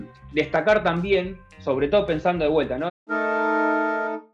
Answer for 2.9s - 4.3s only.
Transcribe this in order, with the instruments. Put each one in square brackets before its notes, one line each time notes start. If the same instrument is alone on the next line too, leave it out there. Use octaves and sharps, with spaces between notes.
[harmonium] A3 D#4 A4 [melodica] A#4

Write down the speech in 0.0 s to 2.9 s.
destacar también sobre todo pensando de vuelta, ¿no?